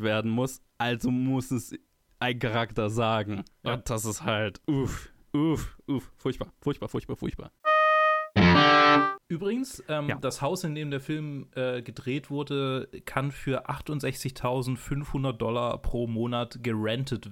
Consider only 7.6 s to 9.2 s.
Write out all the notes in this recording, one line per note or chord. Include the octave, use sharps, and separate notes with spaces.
D#5
F2 G#2
D3 G4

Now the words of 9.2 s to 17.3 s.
Übrigens, ähm, Ja. das Haus, in dem der Film äh, gedreht wurde, kann für 68.500 Dollar pro Monat gerentet